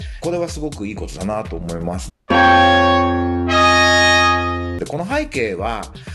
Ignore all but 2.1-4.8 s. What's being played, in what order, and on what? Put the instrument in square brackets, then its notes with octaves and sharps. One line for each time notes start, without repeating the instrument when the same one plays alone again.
[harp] F2 G5 [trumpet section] C#5
[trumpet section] C#4 D#5